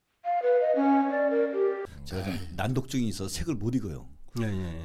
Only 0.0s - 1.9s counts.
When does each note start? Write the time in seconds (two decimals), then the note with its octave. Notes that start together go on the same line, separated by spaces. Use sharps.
0.25 F5
0.42 B4
0.61 D#5
0.76 C#4
1.11 D5
1.31 A#4
1.53 G4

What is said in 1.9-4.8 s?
제가 좀 난독증이 있어서 책을 못 읽어요. 예, 예.